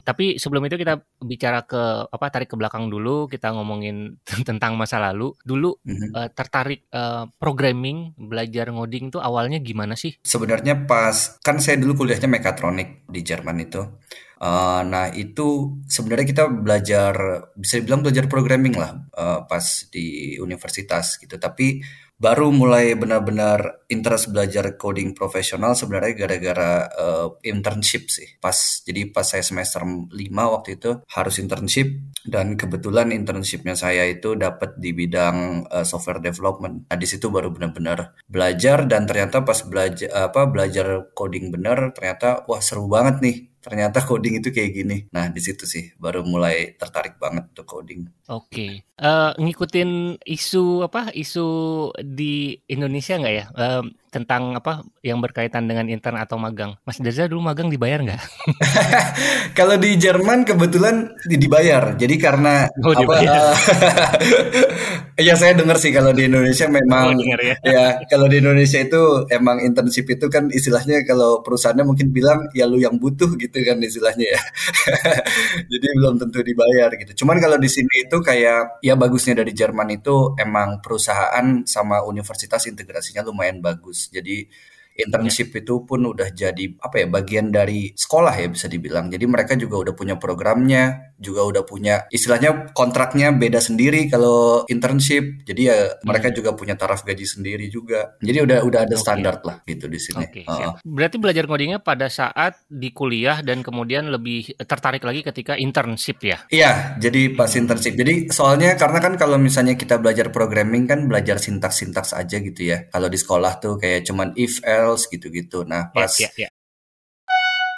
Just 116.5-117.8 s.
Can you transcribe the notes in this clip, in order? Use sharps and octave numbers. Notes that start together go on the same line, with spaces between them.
F#5